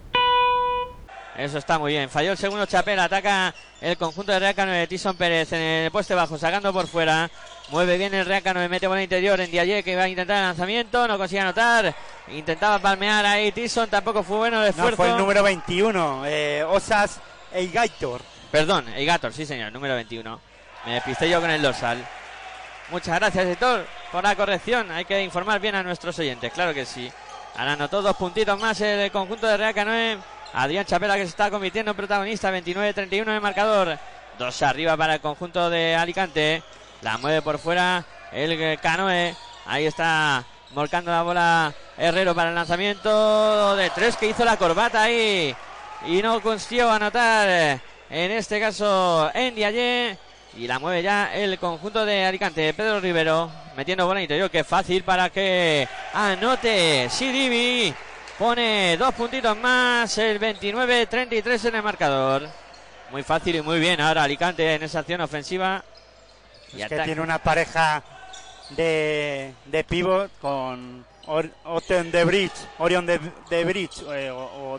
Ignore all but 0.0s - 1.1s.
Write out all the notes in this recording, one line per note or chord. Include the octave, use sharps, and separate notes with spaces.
B4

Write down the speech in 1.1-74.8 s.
Eso está muy bien. Falló el segundo Chapela. Ataca el conjunto de Real Canoe de Tison Pérez en el poste bajo, sacando por fuera. Mueve bien el Real Canoe, mete por el interior en Diaye que va a intentar el lanzamiento. No consigue anotar. Intentaba palmear ahí Tison. Tampoco fue bueno el No, esfuerzo. fue el número 21, eh, Osas Eigaitor. Perdón, el Gator, sí señor, número 21. Me despisté yo con el dorsal. Muchas gracias, editor, por la corrección. Hay que informar bien a nuestros oyentes, claro que sí. Ahora anotó dos puntitos más el conjunto de Real Canoe. Adrián Chapela que se está convirtiendo en protagonista, 29-31 en marcador. Dos arriba para el conjunto de Alicante. La mueve por fuera el Canoe. Ahí está volcando la bola Herrero para el lanzamiento de tres que hizo la corbata ahí. Y no consiguió anotar en este caso en Diaye. Y la mueve ya el conjunto de Alicante. Pedro Rivero metiendo bola interior. Que fácil para que anote Sidibi. Pone dos puntitos más. El 29-33 en el marcador. Muy fácil y muy bien ahora Alicante en esa acción ofensiva. Y Es que tiene una pareja de, de pivot con Or- Oten de Bridge, Orion de, de Bridge eh, o, o